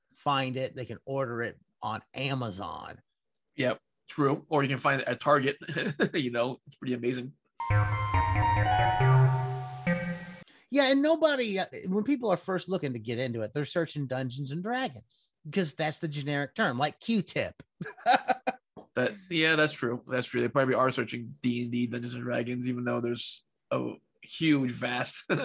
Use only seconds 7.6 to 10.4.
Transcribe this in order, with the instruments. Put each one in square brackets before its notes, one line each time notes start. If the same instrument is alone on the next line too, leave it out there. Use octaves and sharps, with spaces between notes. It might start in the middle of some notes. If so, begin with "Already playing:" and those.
Already playing: [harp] A#5 C6
[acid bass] G#2
[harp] C6
[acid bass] F#2 [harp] A#5
[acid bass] G#2
[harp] A#5
[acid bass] G#2
[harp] F#5
G#5
[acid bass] A#2
C3
F3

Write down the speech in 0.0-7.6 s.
find it, they can order it on Amazon. Yep. True. Or you can find it at Target. you know, it's pretty amazing.